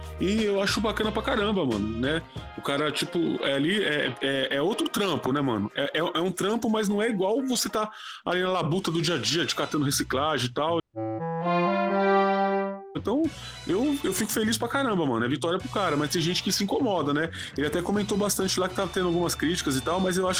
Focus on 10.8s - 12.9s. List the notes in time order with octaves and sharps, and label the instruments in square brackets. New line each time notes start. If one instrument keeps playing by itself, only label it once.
[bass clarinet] A2
E3
[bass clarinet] F3 [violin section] F4
[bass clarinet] G3
[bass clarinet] G3 [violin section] G4